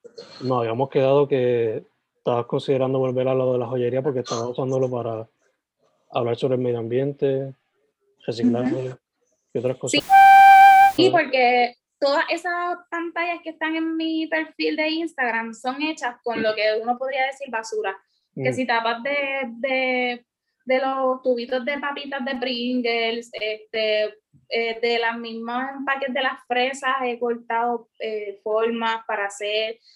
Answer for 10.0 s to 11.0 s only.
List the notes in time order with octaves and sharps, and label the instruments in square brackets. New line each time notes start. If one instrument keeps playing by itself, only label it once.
[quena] G5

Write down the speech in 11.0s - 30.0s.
Sí, porque todas esas pantallas que están en mi perfil de Instagram son hechas con lo que uno podría decir basura. Que mm. si tapas de, de, de, los tubitos de papitas de Pringles, este, eh, de las mismas empaques de las fresas, he cortado eh, formas para hacer,